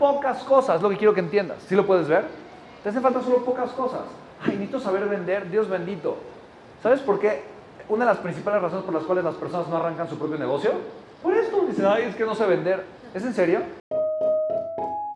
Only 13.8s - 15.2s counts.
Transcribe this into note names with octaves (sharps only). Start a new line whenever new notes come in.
D#5
D#5
E5
G#5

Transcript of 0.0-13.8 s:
pocas cosas, lo que quiero que entiendas. ¿Sí lo puedes ver? Te hacen falta solo pocas cosas. Ay, necesito saber vender, Dios bendito. ¿Sabes por qué? Una de las principales razones por las cuales las personas no arrancan su propio negocio, por esto dicen, ay, es que no sé vender. ¿Es en serio?